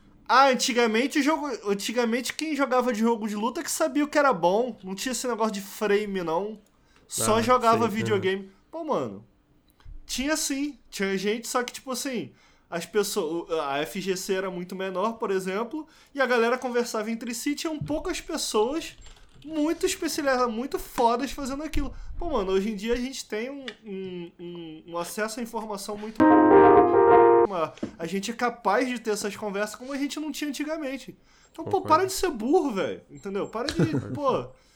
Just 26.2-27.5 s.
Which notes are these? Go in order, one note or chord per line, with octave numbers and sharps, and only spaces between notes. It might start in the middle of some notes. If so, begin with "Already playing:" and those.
Already playing: C4 D#4
F4 G#4
G4 A#4
F4 G#4
F4 G#4
G4 A#4
A#4
F4 G#4